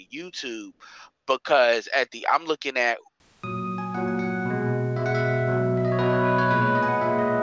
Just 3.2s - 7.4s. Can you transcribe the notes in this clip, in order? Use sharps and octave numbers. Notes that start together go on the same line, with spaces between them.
A#2 F#3 D#6
G#5
A#2 F#3 F#5
G#5
F#5
B2 G#3
B2 G#3 E5
F#5
E5
B2 F#3
E5
D#5
C#5
B2 F#3 B4
C#5
B4
C#5
A#2 G#3 B4
C#5
D#5
G#5
F#5
A#2 G#3 E5
D#5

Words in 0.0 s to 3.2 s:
YouTube, because at the I'm looking at